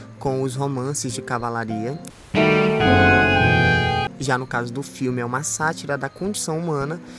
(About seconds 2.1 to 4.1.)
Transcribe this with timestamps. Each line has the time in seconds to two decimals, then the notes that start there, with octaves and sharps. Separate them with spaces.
2.35 D#3 G3 A3 F#4
2.81 F#1 F#2 C4 G#4 F#5
3.35 E2 B2 G5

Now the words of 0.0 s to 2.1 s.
com os romances de cavalaria.